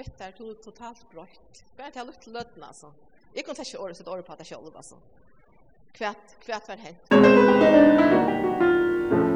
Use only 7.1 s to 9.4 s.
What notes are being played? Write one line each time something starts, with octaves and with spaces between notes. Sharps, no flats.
B2 G#3 C4 C#5
C5
B4
G4
D#4
D4
E4
D#3 G3 A#3 F#4
G4
F#4
F4
A2 F3 A3 C#4